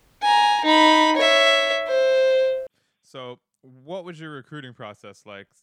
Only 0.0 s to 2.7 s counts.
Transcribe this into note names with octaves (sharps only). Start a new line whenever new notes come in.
G#5 A#5
D#4 B5
C#5 E5
C5